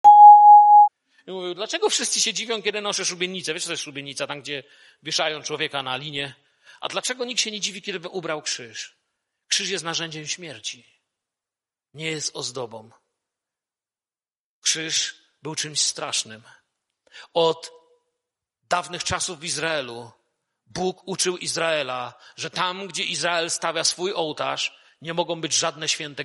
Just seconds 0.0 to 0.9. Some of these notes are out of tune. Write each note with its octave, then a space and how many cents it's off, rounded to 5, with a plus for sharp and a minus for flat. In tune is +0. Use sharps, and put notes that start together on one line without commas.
G#5 +0